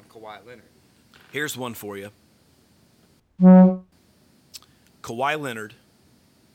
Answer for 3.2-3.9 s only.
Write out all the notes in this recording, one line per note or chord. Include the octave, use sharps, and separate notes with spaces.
F#3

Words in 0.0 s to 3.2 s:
Kawhi Leonard. Here's one for you.